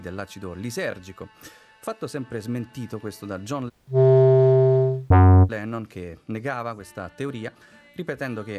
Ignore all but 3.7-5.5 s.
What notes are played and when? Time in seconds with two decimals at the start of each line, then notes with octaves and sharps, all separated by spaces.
3.90 C3
5.10 F#2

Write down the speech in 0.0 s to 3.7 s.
dell'acido lisergico. Fatto sempre smentito questo da John